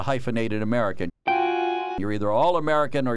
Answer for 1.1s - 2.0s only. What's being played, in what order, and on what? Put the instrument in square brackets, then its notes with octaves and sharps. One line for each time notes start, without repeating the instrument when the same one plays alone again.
[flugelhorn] F4 [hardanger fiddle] F#4 G#5 [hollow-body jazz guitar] G5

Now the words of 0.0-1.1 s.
a hyphenated American.